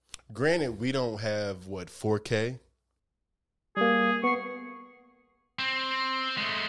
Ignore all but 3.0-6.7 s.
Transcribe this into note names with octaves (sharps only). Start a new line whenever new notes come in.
G3 A#3 G#4
B3 C#6 C7
C4
G#3 A3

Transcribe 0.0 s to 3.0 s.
Granted, we don't have what 4K